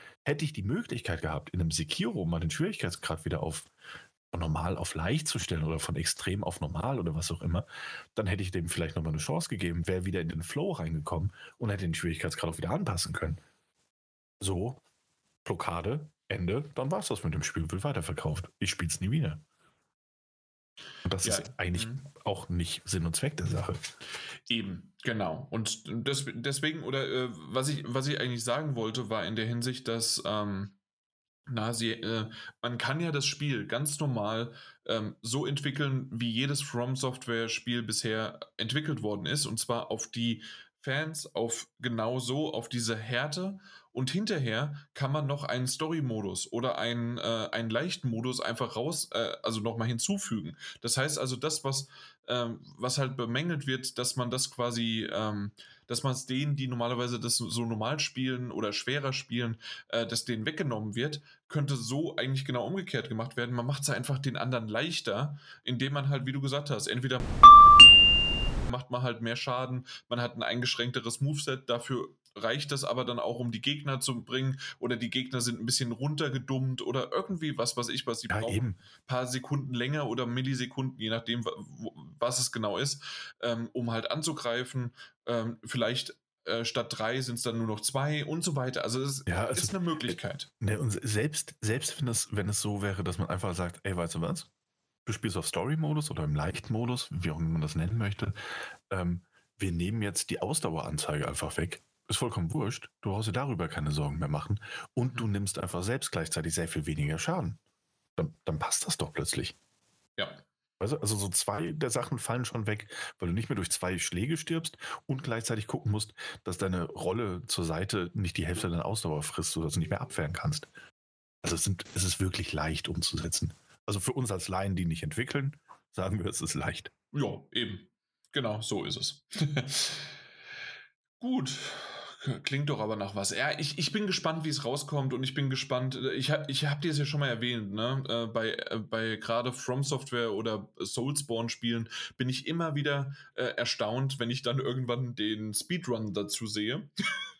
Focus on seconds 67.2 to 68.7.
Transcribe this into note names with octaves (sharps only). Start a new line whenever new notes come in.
D6
F7